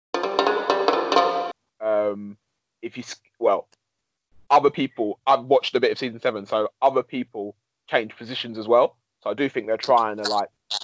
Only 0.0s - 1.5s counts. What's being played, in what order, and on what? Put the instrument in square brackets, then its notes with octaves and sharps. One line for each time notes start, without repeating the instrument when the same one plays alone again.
[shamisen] F3
G3
G3
G#3
G3
E3
F3
G3
F3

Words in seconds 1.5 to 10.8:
Um, if you well, other people. I've watched a bit of season seven, so other people change positions as well. So I do think they're trying to like